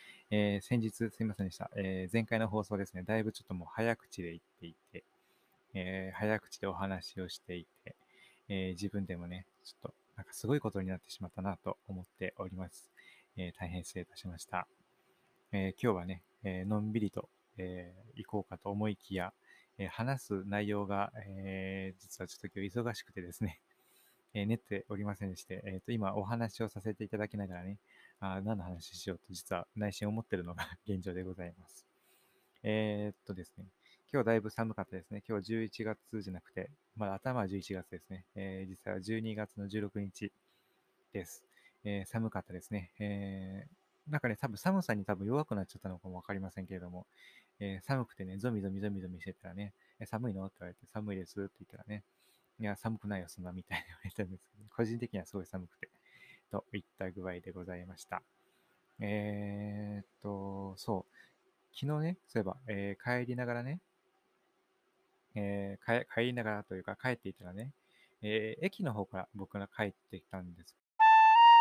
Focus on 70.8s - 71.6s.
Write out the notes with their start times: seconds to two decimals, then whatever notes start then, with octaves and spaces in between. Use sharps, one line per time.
71.00 A5
71.35 A#5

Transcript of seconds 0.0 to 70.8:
えー先日すいませんでした。えー前回の放送ですね、だいぶちょっともう早口で言っていて、えー早口でお話をしていて、え自分でもね、ちょっとなんかすごいことになってしまったなと思っております。え大変失礼いたしました。え今日はね、えのんびりと、え行こうかと思いきや、え話す内容が、え実はちょっと今日忙しくてですね、えー練っておりませんでして、えっ、と、今お話をさせていただきながらね、あ何の話しようと実は内心思ってるのが 現状でございます。えーっとですね、今日だいぶ寒かったですね。今日11月じゃなくて、まだ頭は11月ですね。えー実は12月の16日 です。えー寒かったですね。えーなんかね、多分寒さに多分弱くなっちゃったのかもわかりませんけれども、えー寒くてね、ゾミゾミゾミゾミしてたらね、え寒いの？って言われて、寒いですって言ったらね、いや、寒くないよ、そんなみたいに言われたんですけど、 個人的にはすごい寒くて、といった具合でございました。えーっと、そう。昨日ね、そういえば、えー帰りながらね、えー帰りながらというか帰っていたらね、えー駅の方から僕が帰ってきたんです。